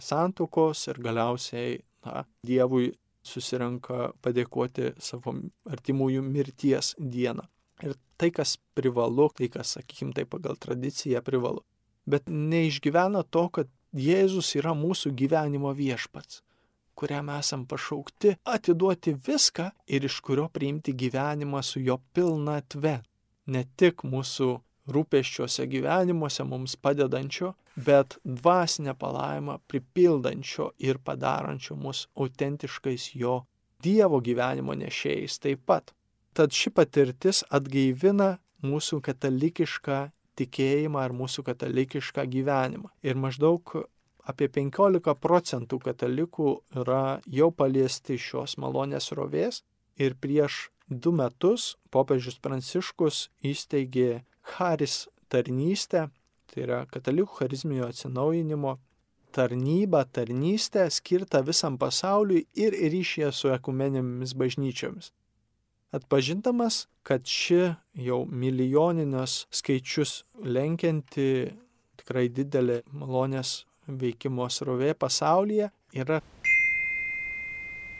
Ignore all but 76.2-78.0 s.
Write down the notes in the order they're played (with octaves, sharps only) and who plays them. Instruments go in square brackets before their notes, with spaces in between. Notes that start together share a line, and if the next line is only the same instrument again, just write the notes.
[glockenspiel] C7 D#7